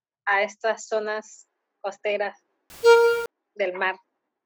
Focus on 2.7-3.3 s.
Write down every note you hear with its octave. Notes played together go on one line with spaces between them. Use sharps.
A#4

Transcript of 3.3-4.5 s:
del mar.